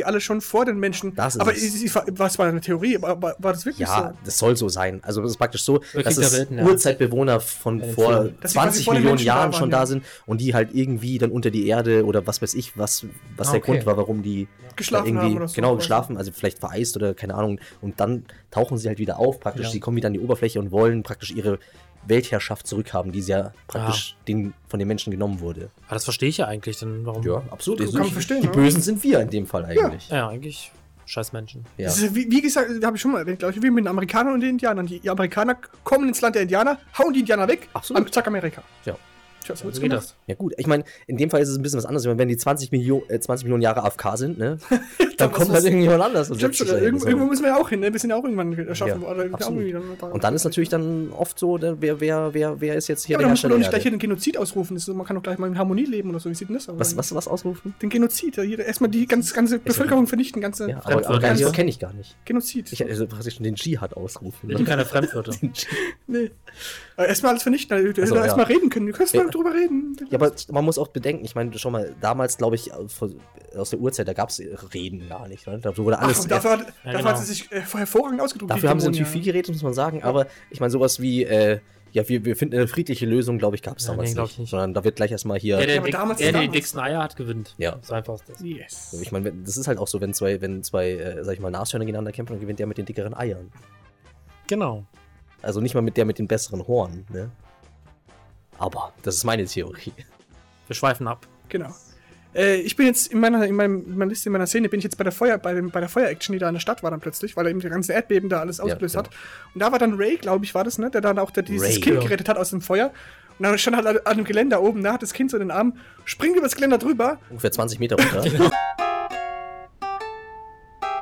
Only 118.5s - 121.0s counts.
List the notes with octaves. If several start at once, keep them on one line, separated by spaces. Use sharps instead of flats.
C#5 F5 G5 A#5
F4 G4 G#4 E5
F#4 C#5 F5
G4
A4 A5
G4 G#4 E5 G5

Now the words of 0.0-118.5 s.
alle schon vor den Menschen. Das ist aber es. was war eine Theorie? Aber war, war das wirklich Ja, so? das soll so sein. Also es ist praktisch so, Krieg dass der es Welten, ja. Urzeitbewohner von den vor Filmen. Dass sie quasi 20 vor den Millionen Menschen da Jahren waren, schon ja. da sind und die halt irgendwie dann unter die Erde oder was weiß ich, was, was Ah, der okay. Grund war, warum die Geschlafen irgendwie, haben oder so. Genau, geschlafen, also vielleicht vereist oder keine Ahnung. Und dann tauchen sie halt wieder auf, praktisch. Ja. Sie kommen wieder an die Oberfläche und wollen praktisch ihre Weltherrschaft zurückhaben, die sie ja praktisch den, von den Menschen genommen wurde. Aber das verstehe ich ja eigentlich. Dann warum? Ja, absolut. Kann man verstehen, die ne? Bösen sind wir in dem Fall eigentlich. Ja, eigentlich scheiß Menschen. Ja. Ist, wie, wie gesagt, habe ich schon mal erwähnt, glaube ich, wie mit den Amerikanern und den Indianern. Die, die Amerikaner kommen ins Land der Indianer, hauen die Indianer weg, Absolut. am- zack, Amerika. Ja. Tja, so geht gemacht. das. Ja gut, ich meine, in dem Fall ist es ein bisschen was anderes. Wenn die 20, Millionen äh, 20 Millionen Jahre AFK sind, ne, dann was kommt halt irgendjemand anders. Und, Stimmt schon, irgendwo, so. irgendwo müssen wir ja auch hin, ne? Wir sind ja auch irgendwann erschaffen Ja. Irgendwie dann- und dann ist natürlich dann oft so, ne, wer, wer, wer, wer ist jetzt hier Ja, aber da muss man doch nicht der gleich hier den Genozid ausrufen. So, man kann doch gleich mal in Harmonie leben oder so. Wie sieht denn das aus? Was, was, was ausrufen? Den Genozid. Ja, erstmal die ganze, ganze Bevölkerung vernichten, ganze Ja, aber, aber nicht, kenne ich gar nicht. Genozid. Ich also praktisch den Dschihad ausrufen. Bitte keine Fremdwörter. Nee. Erstmal alles vernichten. Du hättest erstmal reden können. Du kannst Ja. mal drüber reden. Ja, aber man muss auch bedenken, ich meine, schon mal, damals, glaube ich, aus der Urzeit, da gab es Reden gar nicht. Ne? Da wurde alles. Ach, dafür hat, Ja, dafür genau. hat sie sich äh, hervorragend ausgedrückt. Dafür haben sie natürlich viel geredet, muss man sagen, aber ich meine, sowas wie, äh, ja, wir, wir finden eine friedliche Lösung, glaube ich, gab es Ja, damals nee, nicht, ich nicht. Sondern da wird gleich erstmal hier. Der, der, Ja, aber dick, damals der, der die damals. dicksten Eier hat, gewinnt. Ja. So einfach ist das. Yes. ich meine, das ist halt auch so, wenn zwei, wenn zwei, äh, sag ich mal, Nashörner gegeneinander kämpfen, dann gewinnt der mit den dickeren Eiern. Genau. Also nicht mal mit der mit den besseren Horn, ne? Aber das ist meine Theorie. Wir schweifen ab. Genau. Äh, ich bin jetzt in meiner, in, meinem, in meiner Liste, in meiner Szene, bin ich jetzt bei der Feuer, bei, dem, bei der Feuer-Action, die da in der Stadt war dann plötzlich, weil er eben die ganzen Erdbeben da alles ausgelöst genau. hat. Und da war dann Ray, glaube ich, war das, ne? Der dann auch der, dieses Ray. Kind Ja. gerettet hat aus dem Feuer. Und dann stand halt an dem Geländer oben, da hat das Kind so in den Arm, springt über das Geländer drüber, Ungefähr 20 Meter runter.